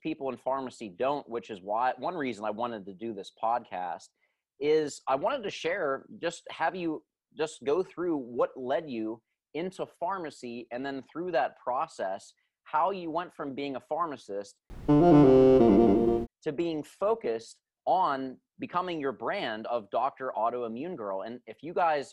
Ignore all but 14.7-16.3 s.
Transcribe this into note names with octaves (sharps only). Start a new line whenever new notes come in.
D3
F3
D3
C3
A#2
G2
A#2
G2
A#2
A#2